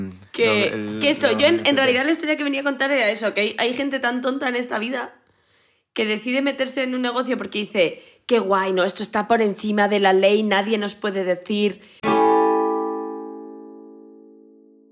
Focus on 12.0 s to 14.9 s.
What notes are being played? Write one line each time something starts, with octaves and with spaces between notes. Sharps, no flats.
A3 C#4 E4 G4